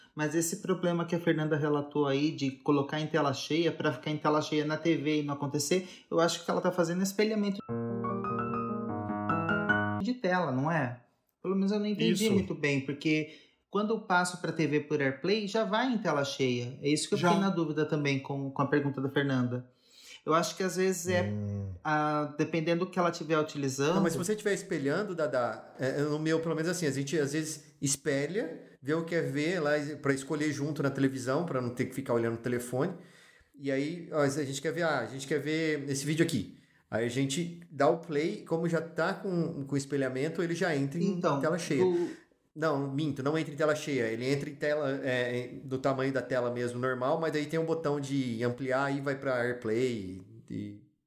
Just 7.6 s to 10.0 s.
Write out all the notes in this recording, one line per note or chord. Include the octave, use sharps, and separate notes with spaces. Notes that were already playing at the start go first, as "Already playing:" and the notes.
Already playing: E6
A#2
G3
C#6
G3 D6
D#6
A#2
E6
A#2 D#6
G#3
G#2
G#2
E3 E6
G#3 F6
G#2 F#6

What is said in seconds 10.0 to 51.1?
de tela, não é? Pelo menos eu não entendi isso. muito bem, porque quando eu passo para TV por AirPlay, já vai em tela cheia. É isso que eu já. fiquei na dúvida também com, com a pergunta da Fernanda. Eu acho que às vezes é. Hum. A, dependendo do que ela estiver utilizando. Não, mas se você estiver espelhando, Dada, é, é, no meu, pelo menos assim, a gente às vezes espelha, vê o que quer ver lá para escolher junto na televisão, para não ter que ficar olhando o telefone. E aí ó, a gente quer ver, ah, a gente quer ver esse vídeo aqui. Aí a gente dá o play, como já tá com, com espelhamento, ele já entra em então, tela cheia. O... Não, minto, não entra em tela cheia. Ele entra em tela é, do tamanho da tela mesmo, normal, mas aí tem um botão de ampliar e vai para AirPlay e,